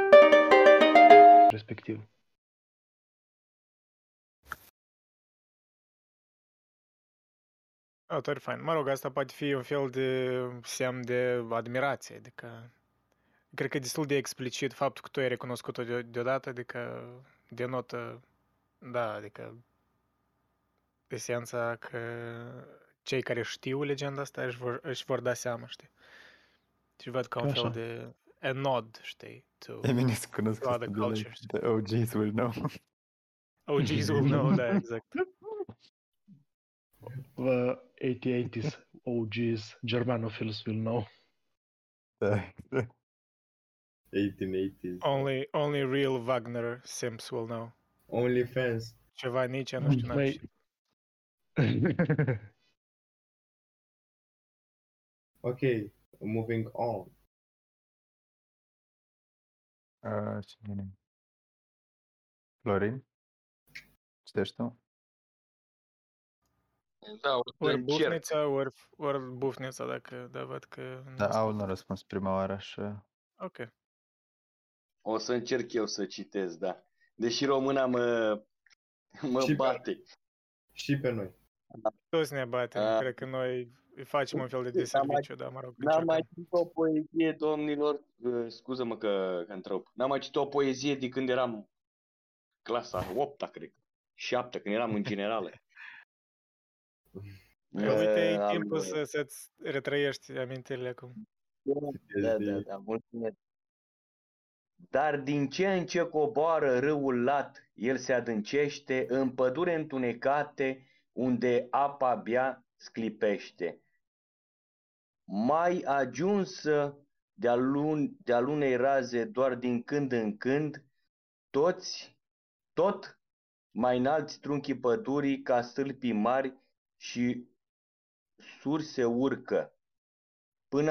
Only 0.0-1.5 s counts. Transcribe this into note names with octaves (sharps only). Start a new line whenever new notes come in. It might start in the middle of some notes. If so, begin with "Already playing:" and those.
Already playing: G4
D5
D#4
D5
G4 C5
D5
D#4 D#5
F5
G#4 F5